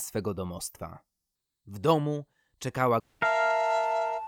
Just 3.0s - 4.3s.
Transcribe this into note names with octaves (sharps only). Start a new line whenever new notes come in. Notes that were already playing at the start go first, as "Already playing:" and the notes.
A#4 E5 F5 A5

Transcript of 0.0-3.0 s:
swego domostwa. W domu czekała